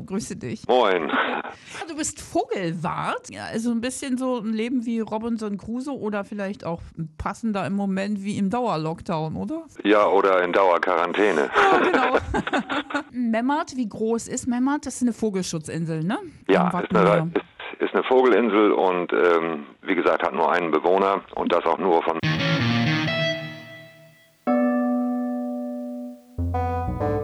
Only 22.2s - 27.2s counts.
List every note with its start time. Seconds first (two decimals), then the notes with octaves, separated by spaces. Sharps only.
22.23 D#2 D#3
22.40 E3 C#4
22.60 A#2
22.86 D#3
23.08 E5
24.47 B3 D5
26.38 F2
26.54 B3
26.88 B1
27.00 G#2 D3